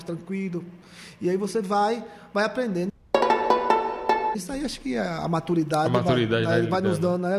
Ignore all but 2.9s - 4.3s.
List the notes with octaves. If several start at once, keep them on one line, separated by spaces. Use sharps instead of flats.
C#5
B4
A4
B4
A4
A4